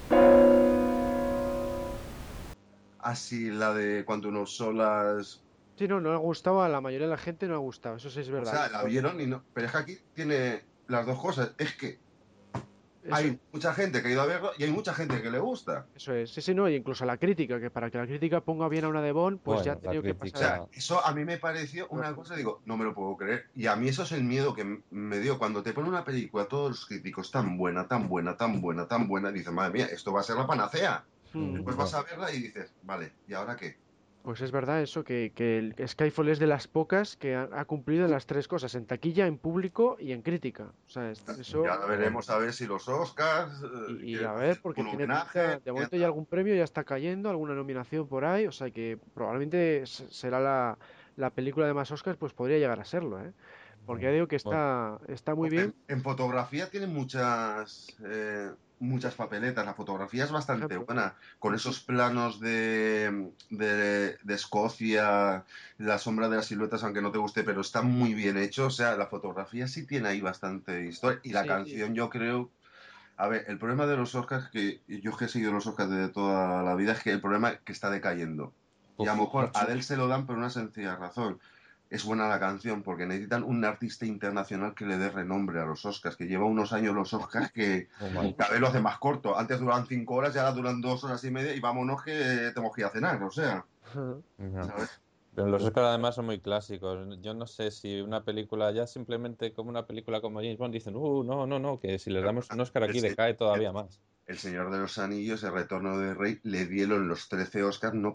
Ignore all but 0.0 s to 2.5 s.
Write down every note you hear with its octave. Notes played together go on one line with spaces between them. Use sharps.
B3 D#4 F4 C5 C#5 F5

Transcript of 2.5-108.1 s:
así la de cuando uno solas... Sí, no, no ha gustado, a la mayoría de la gente no ha gustado, eso sí es verdad. O sea, la vieron y no... Pero es que aquí tiene las dos cosas, es que eso. hay mucha gente que ha ido a verlo y hay mucha gente que le gusta. Eso es, sí, sí, no, y incluso la crítica, que para que la crítica ponga bien a una de Bond, pues bueno, ya ha tenido que pasar. O sea, eso a mí me pareció una cosa, digo, no me lo puedo creer. Y a mí eso es el miedo que me dio cuando te pone una película, todos los críticos, tan buena, tan buena, tan buena, tan buena, dices, madre mía, esto va a ser la panacea. Hmm. Después vas a verla y dices, vale, ¿y ahora qué? Pues es verdad eso, que, que el Skyfall es de las pocas que ha, ha, cumplido las tres cosas, en taquilla, en público y en crítica. O sea, eso... Ya veremos a ver si los Oscars... Y, y a ver, porque tiene de momento ya algún premio ya está cayendo, alguna nominación por ahí, o sea que probablemente será la, la película de más Oscars, pues podría llegar a serlo, ¿eh? Porque ya digo que está, está muy bien. En, en fotografía tiene muchas... Eh muchas papeletas. La fotografía es bastante buena, con esos planos de, de, de, Escocia, la sombra de las siluetas, aunque no te guste, pero está muy bien hecho. O sea, la fotografía sí tiene ahí bastante historia. Y la sí, canción, sí. yo creo. A ver, el problema de los Oscars, que yo que he seguido los Oscars de toda la vida, es que el problema es que está decayendo. Y a lo mejor a Adele se lo dan por una sencilla razón es buena la canción porque necesitan un artista internacional que le dé renombre a los Oscars, que lleva unos años los Oscars que oh cada vez lo hace más corto. Antes duraban cinco horas y ahora duran dos horas y media y vámonos que tenemos que ir a cenar, o sea. ¿sabes? Pero los Oscars además son muy clásicos. Yo no sé si una película, ya simplemente como una película como James Bond, dicen, uh, no, no, no, que si les damos un Oscar aquí decae todavía más. El Señor de los Anillos, El Retorno del Rey, le dieron los 13 Oscars no